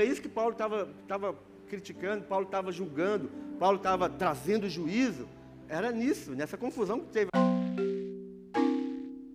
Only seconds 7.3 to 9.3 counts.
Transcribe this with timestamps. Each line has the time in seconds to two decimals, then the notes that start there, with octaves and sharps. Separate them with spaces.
7.34 F#3 B3 C5 G5 C6
7.78 G4
8.54 C4 D4 E4 A#4 G#5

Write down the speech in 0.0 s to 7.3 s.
isso que Paulo estava criticando, Paulo estava julgando, Paulo estava trazendo juízo. Era nisso, nessa confusão que teve